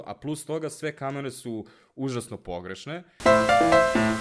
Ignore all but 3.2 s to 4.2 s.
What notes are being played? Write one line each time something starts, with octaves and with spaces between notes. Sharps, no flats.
A2 C5 E5
D5 F5
E3
C5 E5
A2